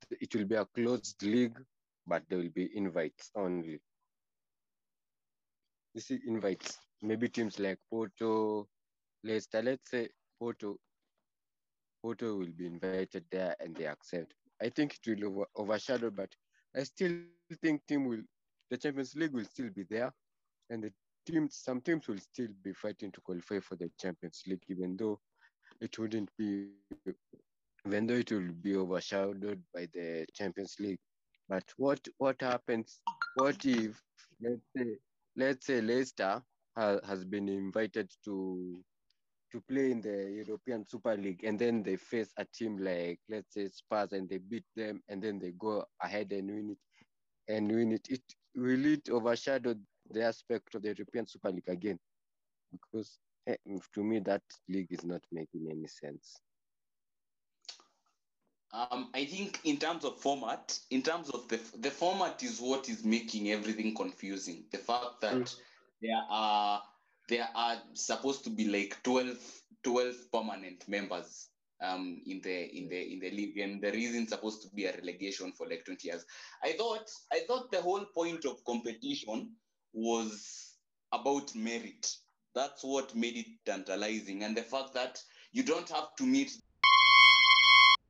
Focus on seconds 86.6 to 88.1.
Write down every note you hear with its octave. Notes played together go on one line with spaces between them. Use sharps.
C6 C#6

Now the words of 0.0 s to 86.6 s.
it will be a closed league, but there will be invites only. You see, invites. Maybe teams like Porto, Leicester, let's say Porto, Porto will be invited there and they accept. I think it will over, overshadow, but I still think team will, the Champions League will still be there, and the teams, some teams will still be fighting to qualify for the Champions League, even though it wouldn't be, even though it will be overshadowed by the Champions League. But what what happens? What if let's say let's say Leicester ha, has been invited to to play in the European Super League, and then they face a team like let's say Spurs, and they beat them, and then they go ahead and win it, and win it. It will it overshadow the aspect of the European Super League again, because Eh, to me, that league is not making any sense. Um, I think in terms of format, in terms of the the format is what is making everything confusing. The fact that Mm. there are there are supposed to be like 12, 12 permanent members um in the in the in the league, and the reason supposed to be a relegation for like 20 years. I thought I thought the whole point of competition was about merit. That's what made it tantalizing, and the fact that you don't have to meet